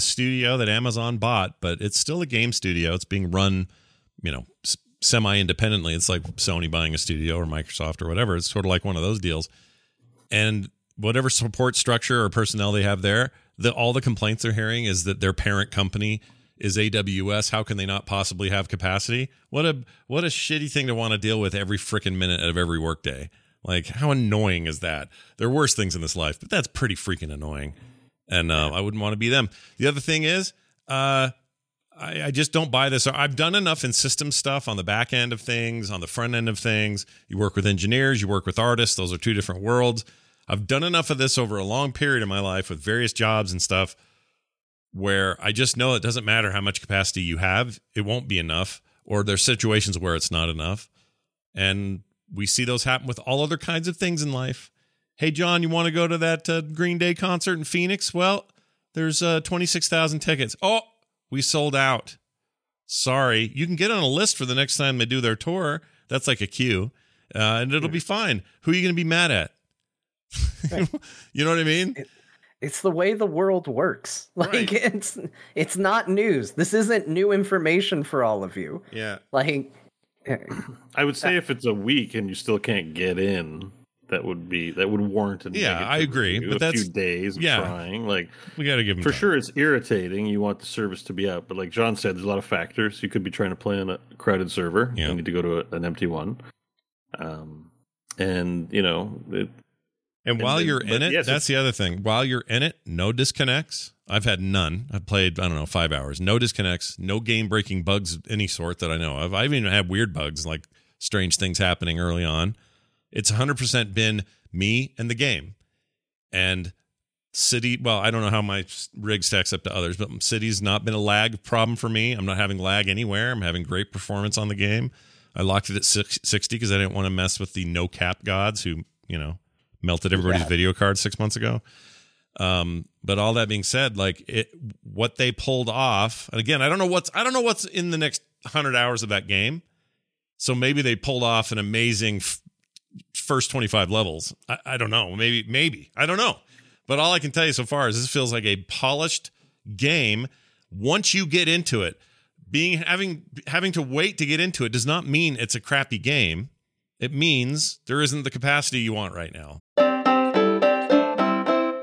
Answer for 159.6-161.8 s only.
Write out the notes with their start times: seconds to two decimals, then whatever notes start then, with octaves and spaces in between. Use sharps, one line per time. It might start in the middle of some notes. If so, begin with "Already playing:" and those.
159.77 C4 G4 D5
160.06 C4 G4 C5
160.34 G3 E4 A4
160.62 C4 G4 D5
160.90 A3 D4 C5
161.18 G3 C4 E4
161.46 C4 E4 C5